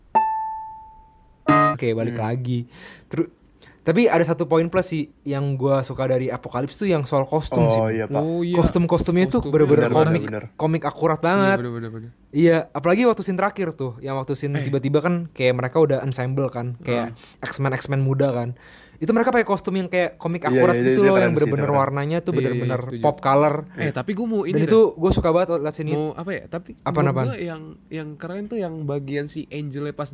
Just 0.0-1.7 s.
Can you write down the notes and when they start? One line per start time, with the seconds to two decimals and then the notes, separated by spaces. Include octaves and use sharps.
0.15 A5
1.48 D3 D#5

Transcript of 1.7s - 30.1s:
kayak balik lagi. Terus tapi ada satu poin plus sih yang gua suka dari Apocalypse tuh yang soal kostum sih. Oh men. iya, Pak. Oh iya. Kostum-kostumnya tuh Kostumnya bener-bener bener, komik bener. komik akurat Iya, banget. bener, bener, bener. Iya, apalagi waktu scene terakhir tuh, yang waktu scene Eh. tiba-tiba kan kayak mereka udah ensemble kan, kayak X-Men X-Men muda kan. Itu mereka pakai kostum yang kayak komik Iya, akurat iya, gitu itu loh, keren yang bener-bener warnanya tuh Iya, iya, bener-bener setuju. pop color. Eh, tapi gue mau ini Dan itu gue suka banget liat itu. mau apa ya tapi Apa, gua yang yang keren tuh yang bagian si Angelnya pas